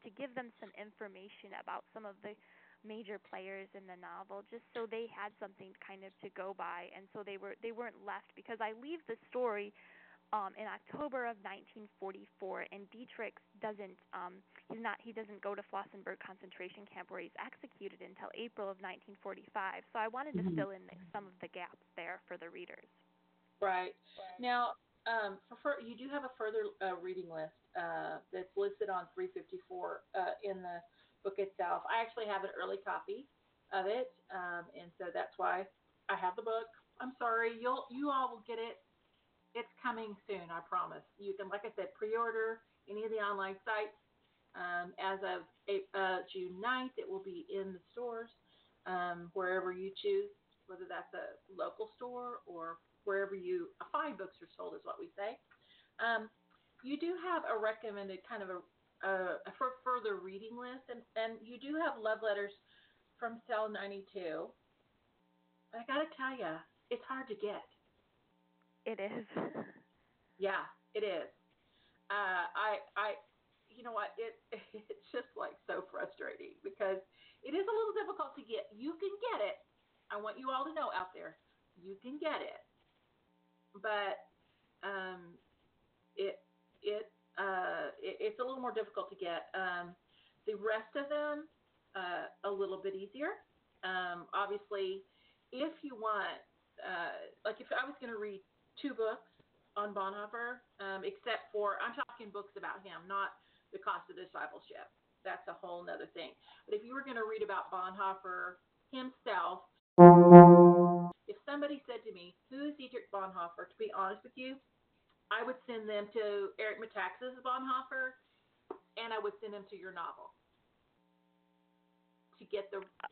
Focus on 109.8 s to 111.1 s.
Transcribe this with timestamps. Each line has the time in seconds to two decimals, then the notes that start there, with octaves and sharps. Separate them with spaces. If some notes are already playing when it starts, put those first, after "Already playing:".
109.99 F3
110.31 F3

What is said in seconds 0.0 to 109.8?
to give them some information about some of the major players in the novel, just so they had something kind of to go by, and so they were they weren't left because I leave the story um, in October of 1944, and Dietrich doesn't um, he's not he doesn't go to Flossenburg concentration camp where he's executed until April of 1945. So I wanted to mm-hmm. fill in the, some of the gaps there for the readers. Right. Now, um, for, for you do have a further uh, reading list uh, that's listed on 354 uh, in the book itself. I actually have an early copy of it, um, and so that's why I have the book. I'm sorry, you'll you all will get it. It's coming soon, I promise. You can, like I said, pre-order any of the online sites. Um, as of uh, June 9th, it will be in the stores um, wherever you choose, whether that's a local store or wherever you find books are sold, is what we say. Um, you do have a recommended kind of a, a, a for further reading list, and, and you do have love letters from Cell 92. I gotta tell you, it's hard to get. It is. Yeah, it is. Uh, I, I, you know what? It it's just like so frustrating because it is a little difficult to get. You can get it. I want you all to know out there, you can get it, but um, it it, uh, it it's a little more difficult to get. Um, the rest of them uh, a little bit easier. Um, obviously, if you want, uh, like if I was going to read two books on Bonhoeffer, um, except for I'm talking books about him, not the cost of discipleship. That's a whole other thing. But if you were going to read about Bonhoeffer himself,